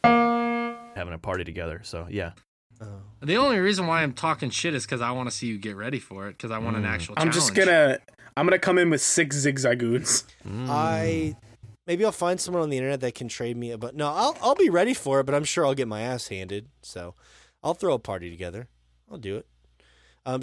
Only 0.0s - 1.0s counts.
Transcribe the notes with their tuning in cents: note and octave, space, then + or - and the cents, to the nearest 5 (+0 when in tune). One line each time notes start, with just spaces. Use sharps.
A#3 +20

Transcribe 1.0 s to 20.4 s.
having a party together. So yeah, Oh. The only reason why I'm talking shit is because I want to see you get ready for it. Because I want an Mm. actual. I'm just gonna I'm gonna come in with six zigzagoons. Mm. I maybe I'll find someone on the internet that can trade me, a but no, I'll I'll be ready for it. But I'm sure I'll get my ass handed. So I'll throw a party together. I'll do it. Um,